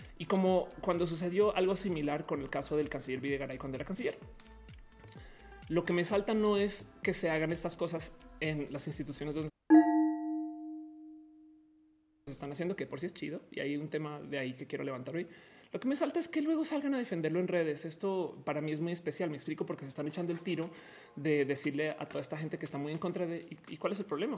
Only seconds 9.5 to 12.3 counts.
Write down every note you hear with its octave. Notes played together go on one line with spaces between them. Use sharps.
D#4 F5